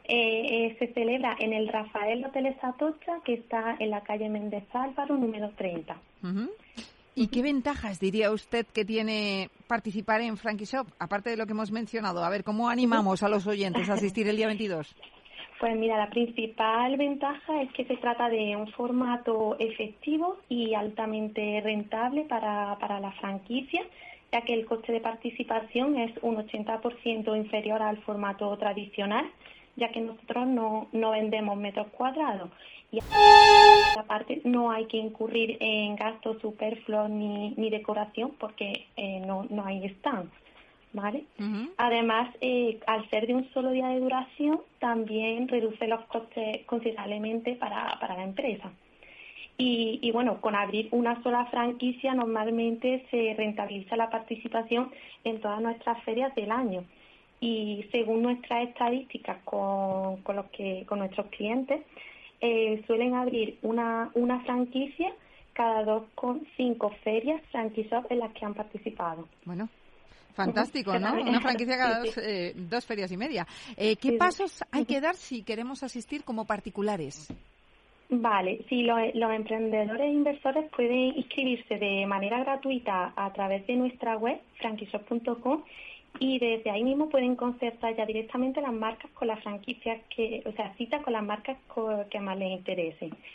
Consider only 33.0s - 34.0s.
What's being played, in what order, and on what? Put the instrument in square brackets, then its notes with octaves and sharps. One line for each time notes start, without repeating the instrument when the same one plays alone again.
[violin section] G#4 G#5 A5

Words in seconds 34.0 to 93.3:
aparte no hay que incurrir en gastos superfluos ni, ni decoración porque eh, no, no hay stand. ¿Vale? Además, eh, al ser de un solo día de duración, también reduce los costes considerablemente para, para la empresa. Y, y, bueno, con abrir una sola franquicia normalmente se rentabiliza la participación en todas nuestras ferias del año y según nuestras estadísticas con, con, los que, con nuestros clientes, eh, suelen abrir una, una franquicia cada dos con cinco ferias franquicias en las que han participado. Bueno, Fantástico, ¿no? Una franquicia cada dos, eh, dos ferias y media. Eh, ¿Qué pasos hay que dar si queremos asistir como particulares? Vale, sí, los, los emprendedores e inversores pueden inscribirse de manera gratuita a través de nuestra web, franquishop.com, y desde ahí mismo pueden concertar ya directamente las marcas con las franquicias que, o sea, citas con las marcas que más les interesen.